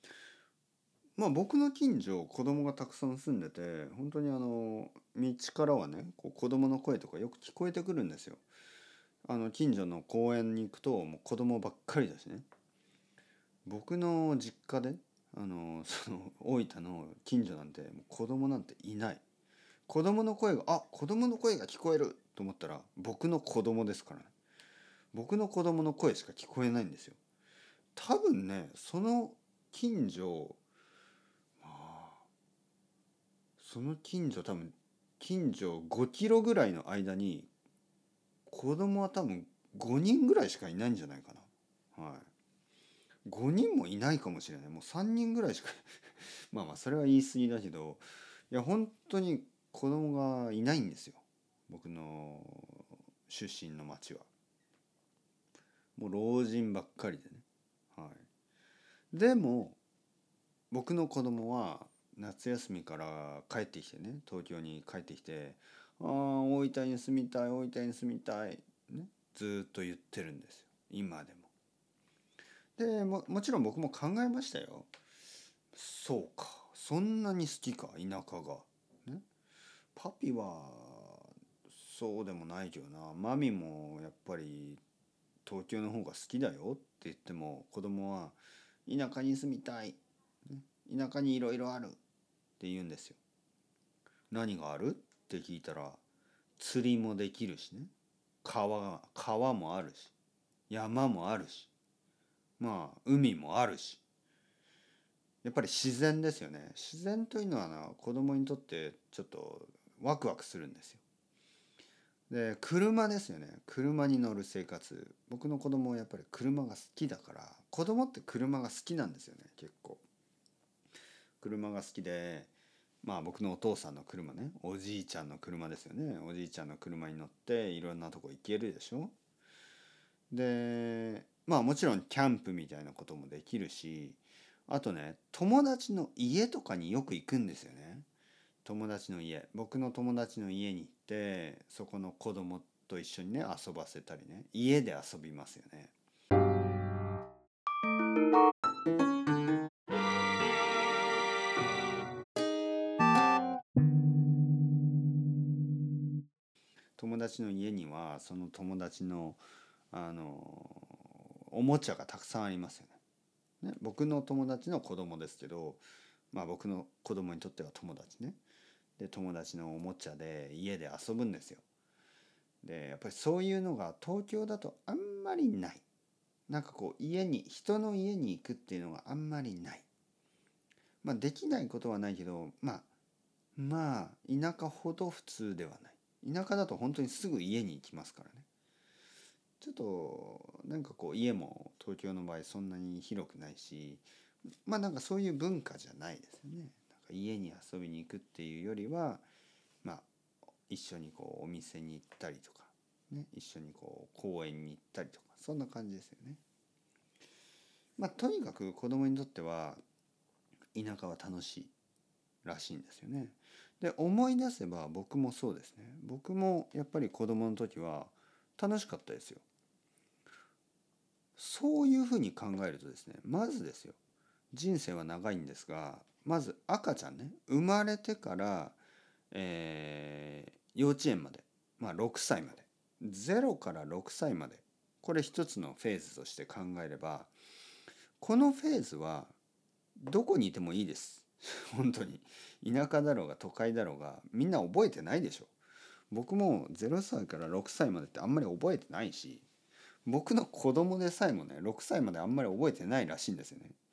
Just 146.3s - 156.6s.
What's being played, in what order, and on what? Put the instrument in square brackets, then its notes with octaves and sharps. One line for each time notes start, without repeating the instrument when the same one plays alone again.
[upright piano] B1 G4 F5 [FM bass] G2
[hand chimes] D6
A3 D7
E4
D#4 A#4
A4 F#5 A#5 C#6 D6
[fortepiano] E6
E3
C#4
D3
D#3
[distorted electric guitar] G2 [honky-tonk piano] G#4 B4 [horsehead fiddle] A#4 F5 [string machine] D6 B6
[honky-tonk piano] D#2 A4 E7 [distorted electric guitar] G3
[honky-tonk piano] F#1 B1 F#4
[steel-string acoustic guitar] D#4 G#4 [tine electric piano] D#5
[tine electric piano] E3 A#3 [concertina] G4 A5
[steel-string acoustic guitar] F#2 C4 [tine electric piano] F#5 G5
[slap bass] D3 D#3 B3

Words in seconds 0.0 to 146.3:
まあ僕の近所子供がたくさん住んでて本当にあの道からはねこう子供の声とかよく聞こえてくるんですよ。あの近所の公園に行くともう子供ばっかりだしね。僕の実家であのその大分の近所なんてもう子供なんていない。子供の声があ子供の声が聞こえると思ったら僕の子供ですからね。僕の子供の声しか聞こえないんですよ。多分ねその近所まあその近所多分 近所5キロぐらいの間に 子供は多分5人ぐらいしかいないんじゃないか な。はい。5人もいないかもしれない。もう3人ぐらいしか まあまあそれは言い過ぎだけどいや本当に子供がいないんですよ。僕の出身の町は。もう老人ばっかりでね。はい。でも僕の子供は夏休みから帰ってきてね東京に帰ってきて「ああ大分に住みたい大分に住みたい」ねずっと言ってるんですよ今でも。でももちろん僕も考えましたよ。そうかそんなに好きか田舎が。ね、パピはそうでもないけどなマミもやっぱり東京の方が好きだよって言っても子供は田舎に住みたい、田舎にいろいろあるって言うんですよ。何がある？って聞いたら釣りもできるしね。川が川もあるし。山もあるし。まあ海もあるし。やっぱり自然ですよね。自然というのはな子供にとってちょっとワクワクするんですよ。で車ですよね。車に乗る生活。僕の子供はやっぱり車が好きだから子供って車が好きなんですよね結構。車が好きでまあ僕のお父さんの車ねおじいちゃんの車ですよね。おじいちゃんの車に乗っていろんなとこ行けるでしょ。でまあもちろんキャンプみたいなこともできるしあとね友達の家とかによく行くんですよね。友達の家僕の友達の家に行ってそこの子供と一緒にね遊ばせたりね家で遊びますよね。